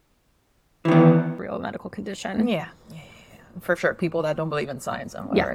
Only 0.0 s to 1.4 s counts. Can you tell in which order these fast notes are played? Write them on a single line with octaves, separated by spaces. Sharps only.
E3 D#3 B3